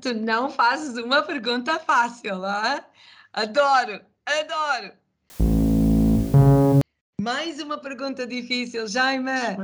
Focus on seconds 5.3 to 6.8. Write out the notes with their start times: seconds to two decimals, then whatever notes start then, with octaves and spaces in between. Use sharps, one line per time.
5.40 A1
6.34 C#3